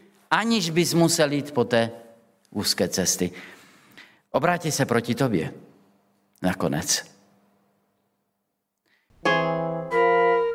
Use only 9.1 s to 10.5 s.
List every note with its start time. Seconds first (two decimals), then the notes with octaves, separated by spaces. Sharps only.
9.25 E3 C4 G#4 C#5
9.92 F3 A#4 B5